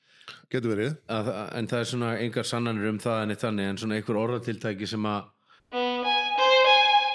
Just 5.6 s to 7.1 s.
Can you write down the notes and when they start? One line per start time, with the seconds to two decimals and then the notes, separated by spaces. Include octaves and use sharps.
5.72 B3
6.04 G#5
6.37 C5
6.66 G#5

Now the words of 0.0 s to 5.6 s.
Getur verið. Að, en það er svona engar sannanir um það en þannig en svona einhver orðatiltæki sem að